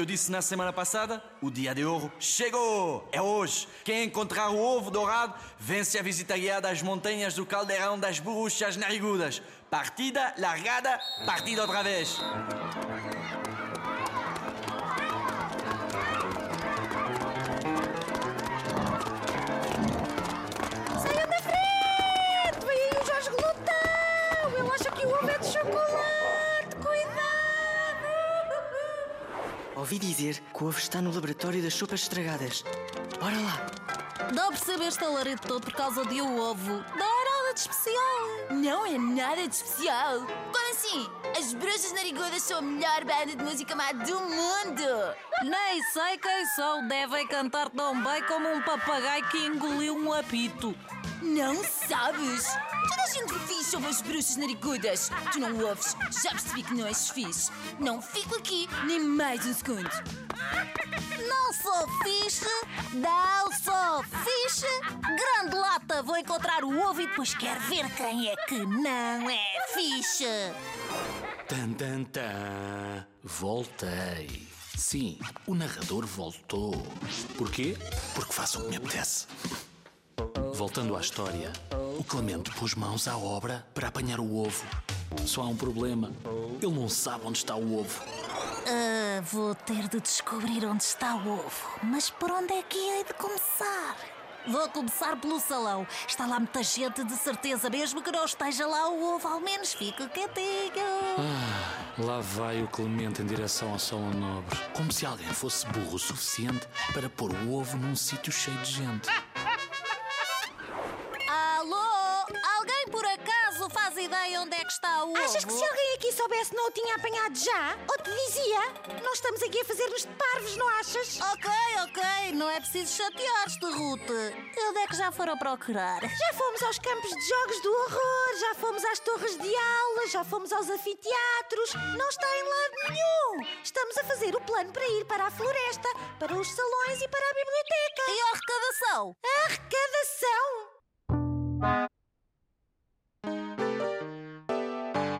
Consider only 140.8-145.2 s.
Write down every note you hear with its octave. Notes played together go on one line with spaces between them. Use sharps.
E2 B2 D4
G#3 B3
G#3 D#4
C3 A3 G4 A4 B4 A6
G4 A#4 D5
D#3
B3 G4 A4 D5 E5
G2 D3 D5 G#5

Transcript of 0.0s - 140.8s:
eu disse na semana passada? O dia de ouro chegou! É hoje! Quem encontrar o ovo dourado vence a visita guiada às montanhas do caldeirão das bruxas narigudas. Partida, largada, partida outra vez! Ouvi dizer que o ovo está no laboratório das sopas estragadas. Bora lá! Dá a perceber este alarido todo por causa de o ovo. Não é nada de especial. Não é nada de especial. Como assim? As Bruxas Narigudas são a melhor banda de música má do mundo. Nem sei quem são. Devem cantar tão bem como um papagaio que engoliu um apito. Não sabes? Toda a gente fixe sobre as Bruxas Narigudas. Tu não ouves. Já percebi que não és fixe. Não fico aqui nem mais um segundo. Não sou fixe, não sou fixe. Grande lata, vou encontrar o ovo e depois quero ver quem é que não é fixe. Tan, tan, tan. Voltei. Sim, o narrador voltou. Porquê? Porque faço o que me apetece. Voltando à história, o Clemente pôs mãos à obra para apanhar o ovo. Só há um problema. Ele não sabe onde está o ovo. Ah, vou ter de descobrir onde está o ovo. Mas por onde é que hei de começar? Vou começar pelo salão. Está lá muita gente, de certeza. Mesmo que não esteja lá o ovo, ao menos fique quietinho. Lá vai o Clemente em direção ao salão nobre. Como se alguém fosse burro o suficiente para pôr o ovo num sítio cheio de gente. Onde é que está o ovo? Achas que se alguém aqui soubesse não o tinha apanhado já? Ou te dizia? Nós estamos aqui a fazer-nos de parvos, não achas? Ok, ok. Não é preciso chatear-te, Ruth. Onde é que já foram procurar? Já fomos aos campos de jogos do horror, já fomos às torres de aulas, já fomos aos anfiteatros. Não está em lado nenhum. Estamos a fazer o plano para ir para a floresta, para os salões e para a biblioteca. E a arrecadação? A arrecadação!